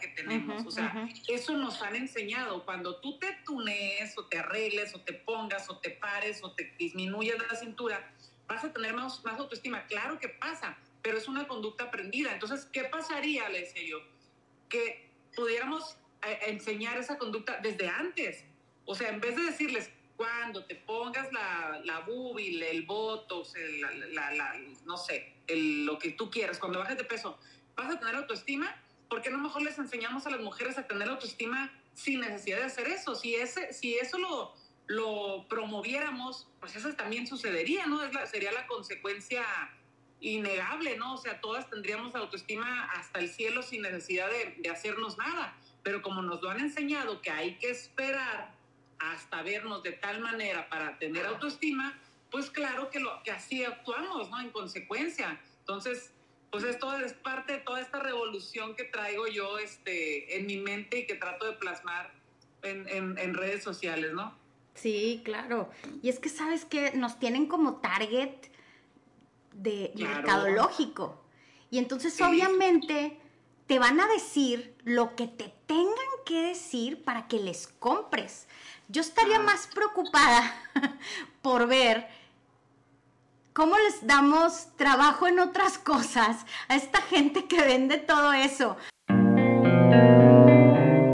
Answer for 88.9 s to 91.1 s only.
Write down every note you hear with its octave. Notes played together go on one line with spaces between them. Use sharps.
G2 A#2
C4
B2 F3
A#3
C#3
D4
C3 D#3